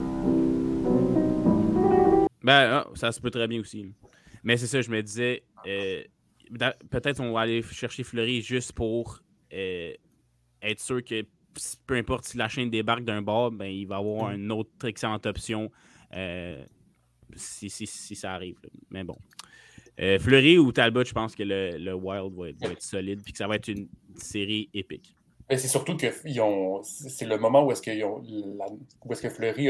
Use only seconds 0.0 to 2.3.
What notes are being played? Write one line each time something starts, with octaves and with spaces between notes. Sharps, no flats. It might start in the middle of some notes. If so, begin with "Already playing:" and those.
Already playing: C2 C3 E3
C2 C3 E3
C2 B2 F#3 B3
C4
B3
D#4
A1 G2 E3
F#4
G4
F#4
G4
E3 F#4
G4